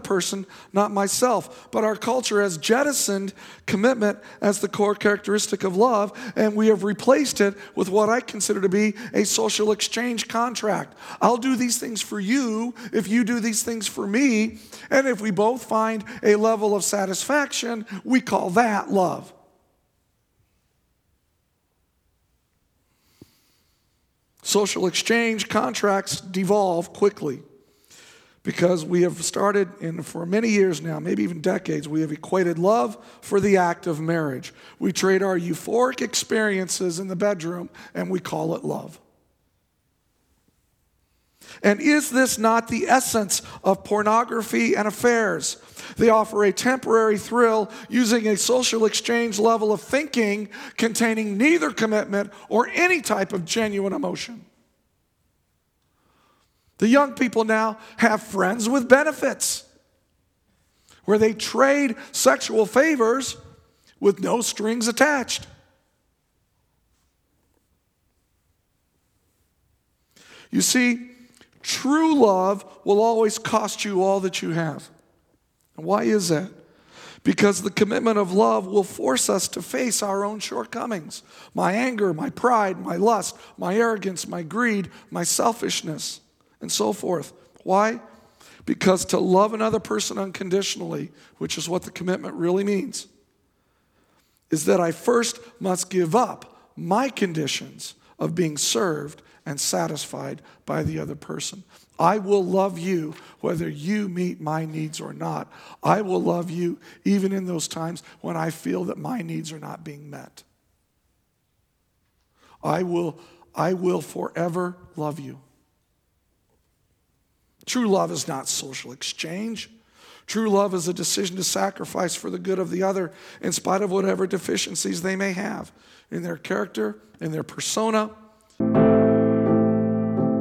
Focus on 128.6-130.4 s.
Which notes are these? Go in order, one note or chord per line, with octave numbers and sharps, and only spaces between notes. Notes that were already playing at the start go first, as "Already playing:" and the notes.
Already playing: A2 E3 A3 C4 G4
A2 E3 A3 C4 G4
A2 E3 A3 C4 G4
A2 E3 A3 C4 G4